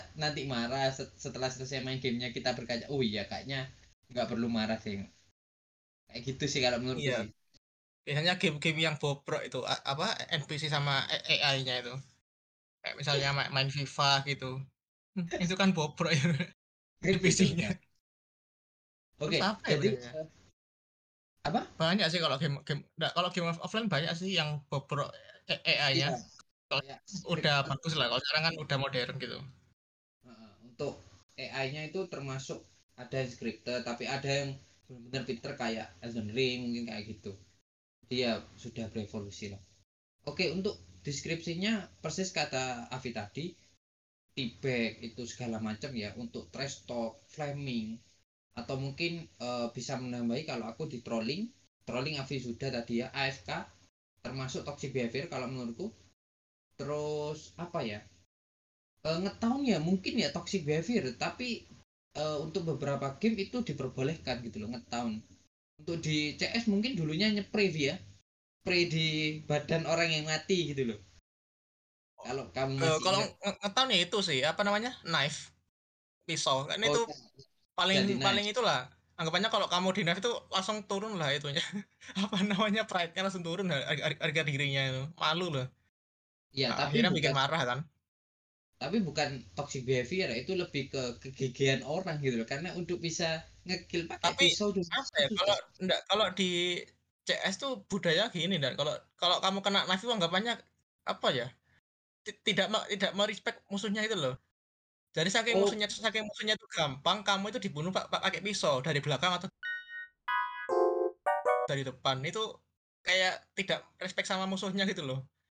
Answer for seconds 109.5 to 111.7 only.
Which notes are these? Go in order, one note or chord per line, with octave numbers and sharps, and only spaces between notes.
F#6 A#6
B5 C6 D#6 F#6 G#6
F4 F#4 G#4 A4 C5
D5 F#5 G5 A#5
B4 D5 D#5 F#5 C#6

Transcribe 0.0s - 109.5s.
nanti marah set- setelah selesai main gamenya kita berkaca oh iya kayaknya nggak perlu marah sih kayak gitu sih kalau menurutku Iya. sih Biasanya game-game yang bobrok itu apa NPC sama AI-nya itu. Kayak misalnya ma- main FIFA gitu. Hmm, Itu kan bobrok ya. NPC-nya. oke Terus apa ya jadi bedanya? eh, apa Banyak sih kalau game game nggak, kalau game offline banyak sih yang bobrok iya AI-nya. Kalau Kayak Udah bagus lah. Kalau sekarang kan udah modern gitu. Untuk AI-nya itu termasuk ada yang scripted tapi ada yang benar-benar pinter kayak Elden Ring mungkin kayak gitu dia sudah berevolusi lah oke untuk deskripsinya persis kata Avi tadi feedback itu segala macam ya untuk trash talk flaming atau mungkin eh, bisa menambahi kalau aku di trolling trolling Avi sudah tadi ya AFK termasuk toxic behavior kalau menurutku terus apa ya? Eh, ngetown ya mungkin ya toxic behavior tapi eh, untuk beberapa game itu diperbolehkan gitu loh ngetown untuk di CS mungkin dulunya nyepray ya. Spray di badan orang yang mati gitu loh. Kalau kamu Eh, masih kalau ingat. nge- ngetahun ya itu sih apa namanya? Knife. Pisau. Kan Oh, itu paling jadi knife. paling itulah. Anggapannya kalau kamu di knife itu langsung turun lah itunya. Apa namanya? Pride-nya langsung turun harga- harga dirinya itu. Malu loh ya Nah, tapi akhirnya bikin bukan, marah kan? tapi bukan toxic behavior itu lebih ke kegigihan orang gitu loh. Karena untuk bisa ngekill pakai Tapi, pisau apa ya kalau enggak kalau di CS tuh budaya gini dan kalau kalau kamu kena knife itu anggapannya apa ya? Ti- tidak tidak merespek musuhnya itu loh. Jadi saking Oh. musuhnya saking musuhnya itu gampang kamu itu dibunuh pak pak- pakai pisau dari belakang atau